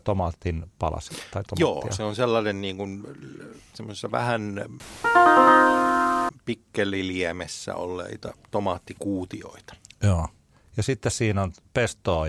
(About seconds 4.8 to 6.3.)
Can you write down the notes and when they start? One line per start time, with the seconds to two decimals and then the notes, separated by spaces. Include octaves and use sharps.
5.04 A#4
5.15 F4
5.26 D#4
5.36 C4
5.47 D#4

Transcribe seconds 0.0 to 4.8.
tomaatin palasi. Tai Joo, se on sellainen niin kuin, vähän